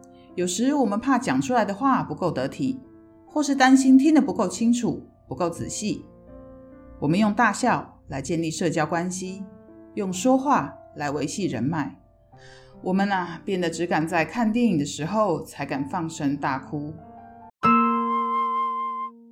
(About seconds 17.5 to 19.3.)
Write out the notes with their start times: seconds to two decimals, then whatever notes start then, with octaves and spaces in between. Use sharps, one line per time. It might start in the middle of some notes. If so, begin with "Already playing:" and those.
17.63 A#3 C6 E6